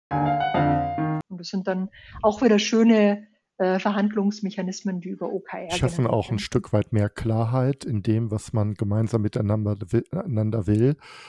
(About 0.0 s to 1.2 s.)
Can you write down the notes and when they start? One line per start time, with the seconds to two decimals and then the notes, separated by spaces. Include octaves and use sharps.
0.11 D#2 D3 G#5
0.26 F5
0.40 F#5
0.54 F2 D3 F5
0.98 D#3